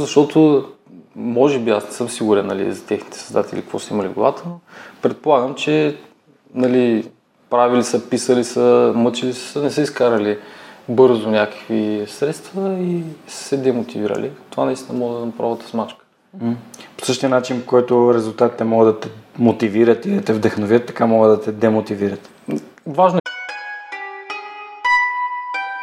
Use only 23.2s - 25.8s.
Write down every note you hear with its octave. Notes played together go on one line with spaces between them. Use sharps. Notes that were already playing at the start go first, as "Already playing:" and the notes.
F#5
G#5
G4
G#4
B5
G5